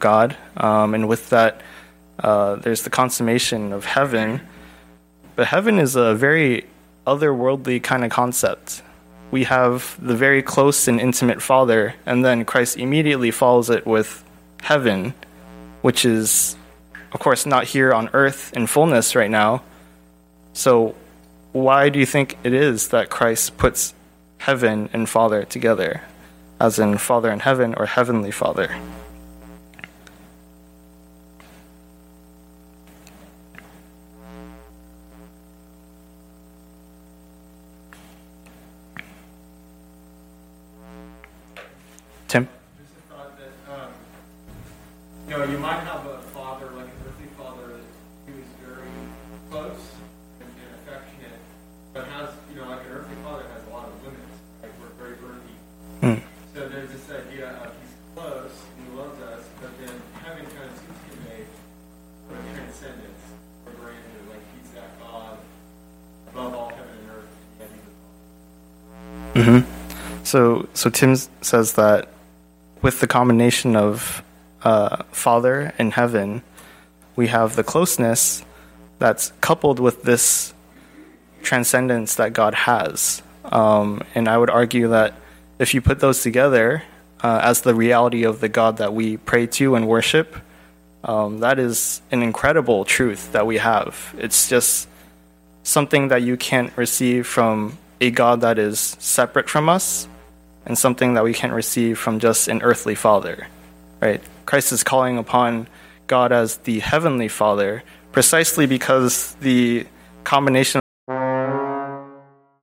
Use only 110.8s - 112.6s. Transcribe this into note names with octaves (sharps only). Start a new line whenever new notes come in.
C3
C#3